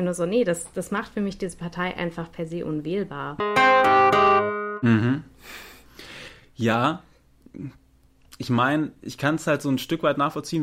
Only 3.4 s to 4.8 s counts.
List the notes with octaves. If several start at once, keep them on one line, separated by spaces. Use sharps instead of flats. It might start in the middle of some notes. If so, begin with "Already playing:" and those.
Already playing: G#3
C4 C5
G#2 G4
G#3 G4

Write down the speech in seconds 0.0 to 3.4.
mir nur so, nee, das, das macht für mich diese Partei einfach per se unwählbar.